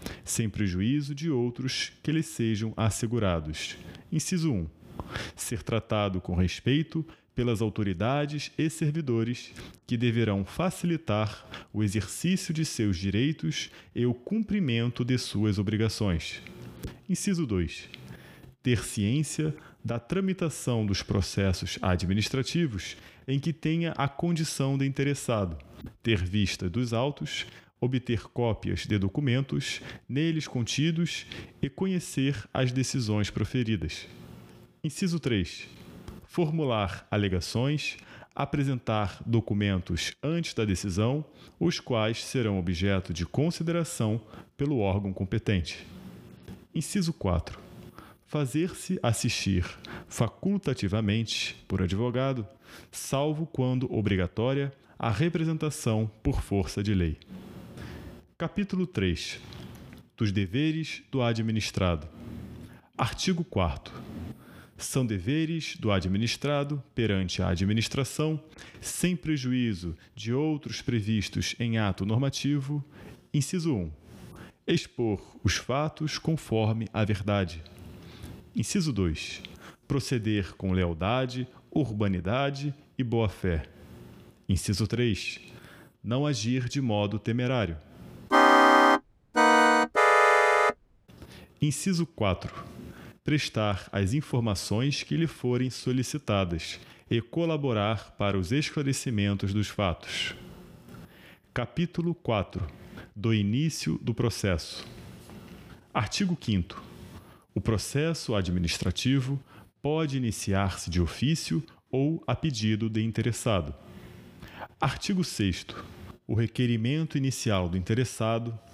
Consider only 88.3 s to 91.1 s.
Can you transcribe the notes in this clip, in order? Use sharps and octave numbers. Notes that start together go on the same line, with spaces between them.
B3 C#4 D#4 G4 C6
A#3 D#4 B4 F#5 F#6
G#4 A4 B4 D5 D#5 F5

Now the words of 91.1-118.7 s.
Inciso 4. Prestar as informações que lhe forem solicitadas e colaborar para os esclarecimentos dos fatos. Capítulo 4. Do início do processo. Artigo 5. O processo administrativo pode iniciar-se de ofício ou a pedido de interessado. Artigo 6. O requerimento inicial do interessado,